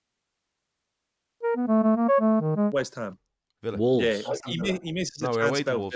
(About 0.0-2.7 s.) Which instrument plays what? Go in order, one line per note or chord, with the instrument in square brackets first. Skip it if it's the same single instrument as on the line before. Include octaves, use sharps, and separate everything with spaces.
[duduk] A#4
B3
A3
A3
A#3
C#5
A3
D#3
G#3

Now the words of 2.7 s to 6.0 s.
West Ham. Villa. Wolves. Yeah, Aston he, Villa. mi- he misses No, a chance away to about Wolves.